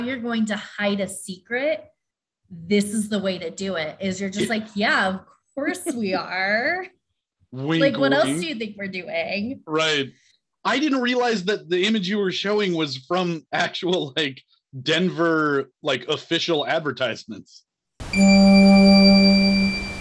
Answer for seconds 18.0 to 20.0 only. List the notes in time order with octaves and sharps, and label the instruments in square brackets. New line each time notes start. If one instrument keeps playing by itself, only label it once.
[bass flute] G3 [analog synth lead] D7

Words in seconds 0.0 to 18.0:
you're going to hide a secret, this is the way to do it. Is you're just like, yeah, of course we are. Wink, like, what else do you think we're doing? Right. I didn't realize that the image you were showing was from actual like Denver like official advertisements.